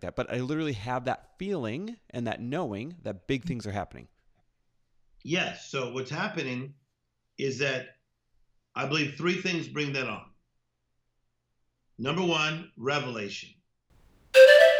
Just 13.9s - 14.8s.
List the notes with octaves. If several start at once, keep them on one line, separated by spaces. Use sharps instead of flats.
C5
D5
E5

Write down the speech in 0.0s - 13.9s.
that. But I literally have that feeling and that knowing that big things are happening. Yes. So what's happening is that I believe three things bring that on. Number one, revelation.